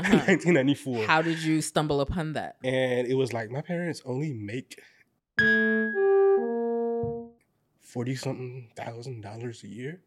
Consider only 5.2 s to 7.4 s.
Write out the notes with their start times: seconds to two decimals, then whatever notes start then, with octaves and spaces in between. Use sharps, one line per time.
5.39 A3 G#6
5.95 G4
6.38 A#3